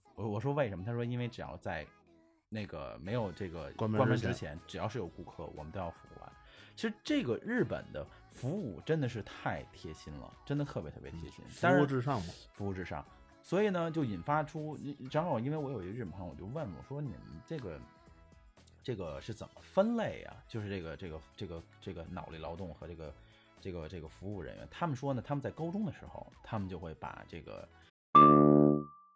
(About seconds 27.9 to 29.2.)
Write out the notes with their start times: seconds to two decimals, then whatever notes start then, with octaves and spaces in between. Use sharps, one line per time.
28.15 D2 D6